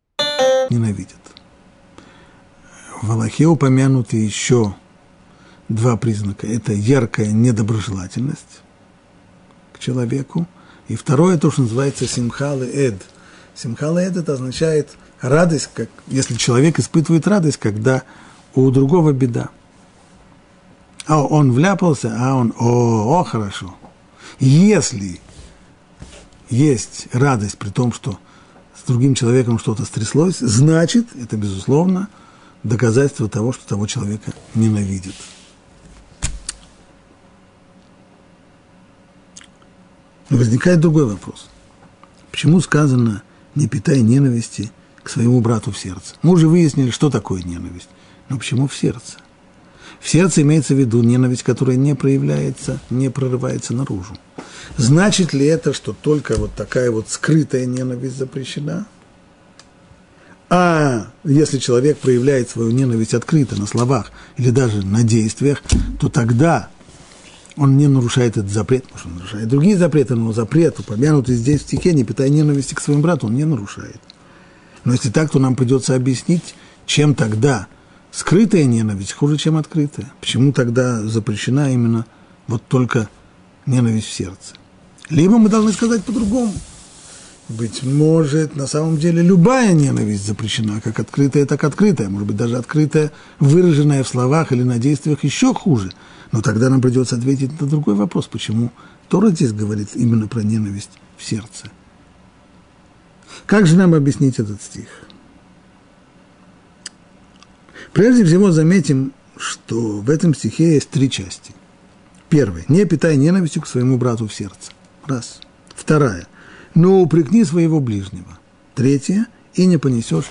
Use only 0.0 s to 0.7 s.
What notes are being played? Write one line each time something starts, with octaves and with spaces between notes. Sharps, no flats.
D4
C4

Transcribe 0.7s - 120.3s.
ненавидит. В Аллахе упомянуты еще два признака. Это яркая недоброжелательность к человеку. И второе, то, что называется симхалы эд. Симхалы эд это означает радость, как, если человек испытывает радость, когда у другого беда. А он вляпался, а он, о, о, хорошо. Если есть радость при том, что с другим человеком что-то стряслось, значит, это, безусловно, доказательство того, что того человека ненавидит. Но возникает другой вопрос. Почему сказано «не питай ненависти к своему брату в сердце»? Мы уже выяснили, что такое ненависть. Но почему в сердце? В сердце имеется в виду ненависть, которая не проявляется, не прорывается наружу. Значит ли это, что только вот такая вот скрытая ненависть запрещена? А если человек проявляет свою ненависть открыто на словах или даже на действиях, то тогда он не нарушает этот запрет, может, он нарушает другие запреты, но запрет, упомянутый здесь в стихе, не питая ненависти к своему брату, он не нарушает. Но если так, то нам придется объяснить, чем тогда– скрытая ненависть хуже, чем открытая. Почему тогда запрещена именно вот только ненависть в сердце? Либо мы должны сказать по-другому. Быть может, на самом деле любая ненависть запрещена, как открытая, так открытая. Может быть, даже открытая, выраженная в словах или на действиях еще хуже. Но тогда нам придется ответить на другой вопрос, почему Тора здесь говорит именно про ненависть в сердце. Как же нам объяснить этот стих? Прежде всего заметим, что в этом стихе есть три части. Первое. Не питай ненавистью к своему брату в сердце. Раз. Вторая. Но упрекни своего ближнего. Третье. И не понесешь